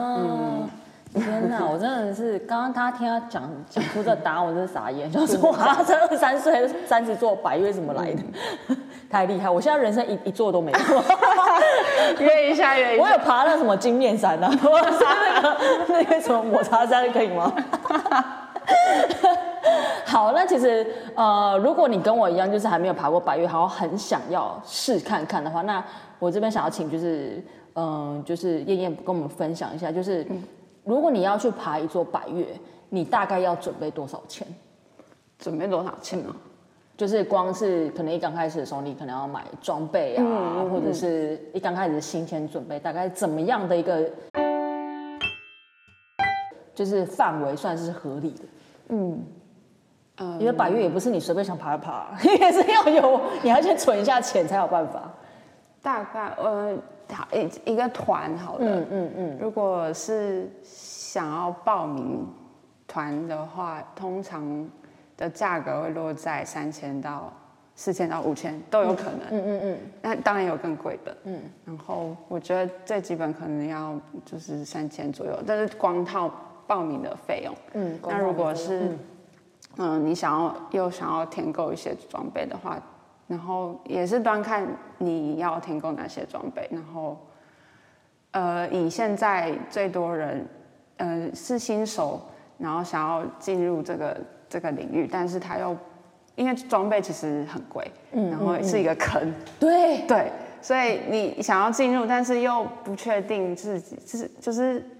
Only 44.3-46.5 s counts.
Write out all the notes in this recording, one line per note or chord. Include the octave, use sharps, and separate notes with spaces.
D4 F#4 D5
E7 G7
G5 B6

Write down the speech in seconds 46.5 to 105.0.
就是范围算是合理的？嗯，因为百越也不是你随便想爬就爬，也是要有你要先存一下钱才有办法。大概呃，好一一个团好了。嗯嗯嗯，如果是想要报名团的话，通常的价格会落在三千到四千到五千都有可能。嗯嗯嗯，那当然有更贵的。嗯，然后我觉得最基本可能要就是三千左右，但是光套报名的费用。嗯那如果是嗯、你想要又想要添购一些装备的话，然后也是端看你要添购哪些装备，然后呃，以现在最多人呃是新手，然后想要进入这个这个领域，但是他又因为装备其实很贵，然后是一个坑，对，对，所以你想要进入，但是又不确定自己是就是